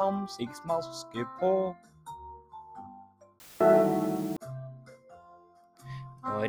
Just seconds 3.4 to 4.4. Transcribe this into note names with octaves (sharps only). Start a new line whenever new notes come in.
E3 G3 F#4 A4 E5
D#3 F#3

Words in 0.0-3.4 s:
ansiktsmaske på.